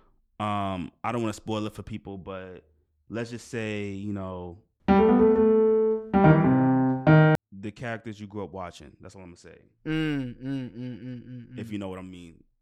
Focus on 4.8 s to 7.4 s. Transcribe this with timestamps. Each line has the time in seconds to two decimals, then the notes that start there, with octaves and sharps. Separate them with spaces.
4.88 G3
4.99 A3
5.09 B3
5.19 A3
5.36 A3
6.14 G3
6.24 D#3
6.28 E3
6.44 C3
7.07 D#3